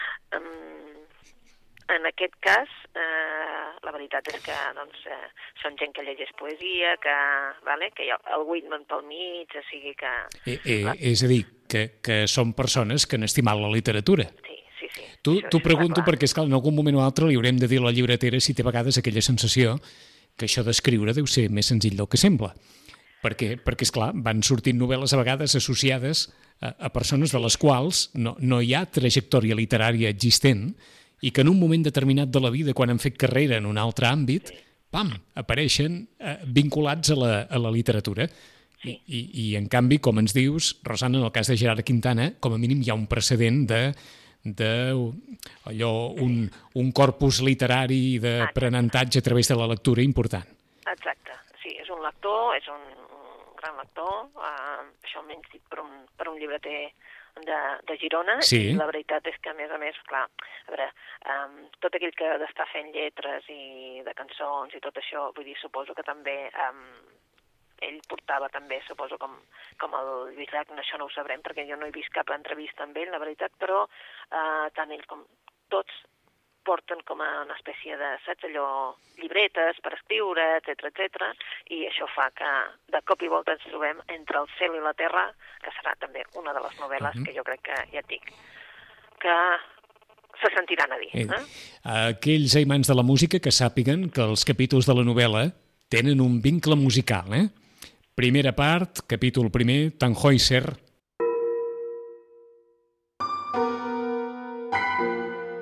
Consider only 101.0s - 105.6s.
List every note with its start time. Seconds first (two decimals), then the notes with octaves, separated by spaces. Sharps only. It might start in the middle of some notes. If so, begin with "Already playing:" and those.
101.20 F4 A#4
103.20 D6
103.54 B3 A#4
104.72 G5 B5 F#6 B6 C7
104.98 F3 A#3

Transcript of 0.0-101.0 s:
um, en aquest cas eh, la veritat és que doncs, eh, són gent que llegeix poesia, que, vale, que hi ha el Whitman pel mig, o sigui que... Eh, eh, és a dir, que, que són persones que han estimat la literatura. Sí, sí, sí. Tu, t'ho pregunto clar. perquè, esclar, en algun moment o altre li haurem de dir a la llibretera si té a vegades aquella sensació que això d'escriure deu ser més senzill del que sembla. Perquè, perquè esclar, van sortint novel·les a vegades associades a, a persones de les quals no, no hi ha trajectòria literària existent i que en un moment determinat de la vida, quan han fet carrera en un altre àmbit, pam, apareixen eh, vinculats a la, a la literatura. I, i, I, en canvi, com ens dius, Rosana, en el cas de Gerard Quintana, com a mínim hi ha un precedent de, de allò, un, un corpus literari d'aprenentatge a través de la lectura important. Exacte, sí, és un lector, és un, un gran lector, eh, això almenys dit per un, per un llibreter de, de Girona, Sí. i la veritat és que, a més a més, clar, a veure, um, tot aquell que està fent lletres i de cançons i tot això, vull dir, suposo que també um, ell portava també, suposo, com, com el Lluís Llach, això no ho sabrem, perquè jo no he vist cap entrevista amb ell, la veritat, però uh, tant ell com tots porten com a una espècie de, saps, allò, llibretes per escriure, etc etc. i això fa que de cop i volta ens trobem entre el cel i la terra, que serà també una de les novel·les uh -huh. que jo crec que, ja et dic, que se sentiran a dir. Eh? Eh? Aquells aimants de la música que sàpiguen que els capítols de la novel·la tenen un vincle musical, eh? Primera part, capítol primer, Tannhäuser,